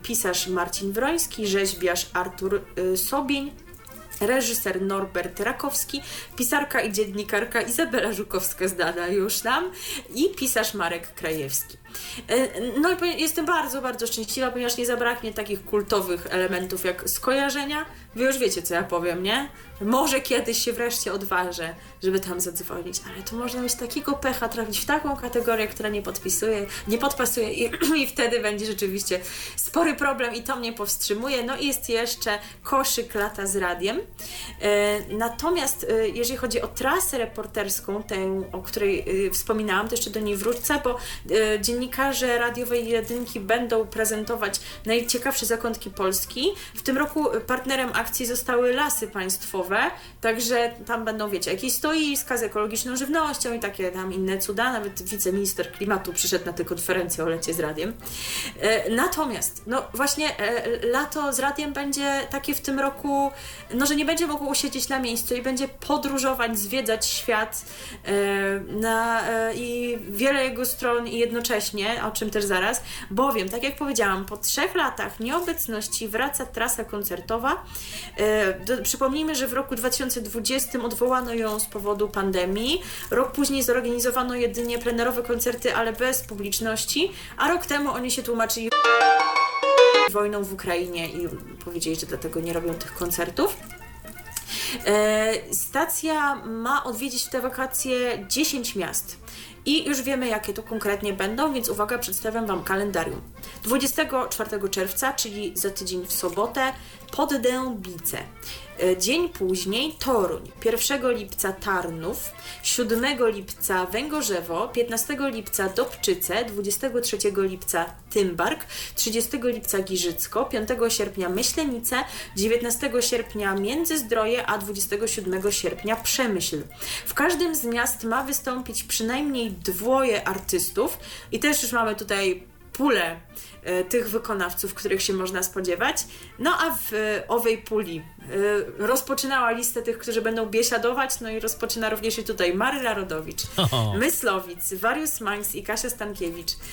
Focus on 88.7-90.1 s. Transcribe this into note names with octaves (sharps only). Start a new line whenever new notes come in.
D5
A#3
G5
C#6
C#6
C#5
B4
G#4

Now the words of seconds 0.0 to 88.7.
pisarz Marcin Wroński, rzeźbiarz Artur e, Sobień, reżyser Norbert Rakowski, pisarka i dziennikarka Izabela Żukowska zdana już nam i pisarz Marek Krajewski. E, no i jestem bardzo, bardzo szczęśliwa, ponieważ nie zabraknie takich kultowych elementów jak skojarzenia. Wy już wiecie, co ja powiem, nie? Może kiedyś się wreszcie odważę, żeby tam zadzwonić, ale to można mieć takiego pecha, trafić w taką kategorię, która nie podpisuje, nie podpasuje i, i wtedy będzie rzeczywiście spory problem i to mnie powstrzymuje. No i jest jeszcze koszyk lata z radiem. E, natomiast e, jeżeli chodzi o trasę reporterską, tę, o której wspominałam, to jeszcze do niej wrócę, bo e, dziennikarze radiowej jedynki będą prezentować najciekawsze zakątki Polski. W tym roku partnerem akcji zostały Lasy Państwowe, także tam będą, wiecie, jakieś stoiska z ekologiczną żywnością i takie tam inne cuda. Nawet wiceminister klimatu przyszedł na tę konferencję o lecie z radiem. E, natomiast, no właśnie, e, lato z radiem będzie takie w tym roku, no że nie będzie mogło usiedzieć na miejscu i będzie podróżować, zwiedzać świat e, na, i wiele jego stron i jednocześnie, o czym też zaraz, bowiem, tak jak powiedziałam, po trzech latach nieobecności wraca trasa koncertowa. Do, przypomnijmy, że w roku 2020 odwołano ją z powodu pandemii. Rok później zorganizowano jedynie plenerowe koncerty, ale bez publiczności, a rok temu oni się tłumaczyli